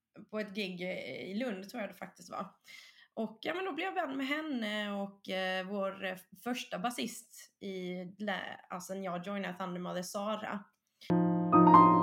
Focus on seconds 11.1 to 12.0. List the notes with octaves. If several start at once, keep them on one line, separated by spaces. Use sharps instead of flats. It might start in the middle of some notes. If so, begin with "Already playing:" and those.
Already playing: F3 D#4
F3 D#4 D#6
A#5
C6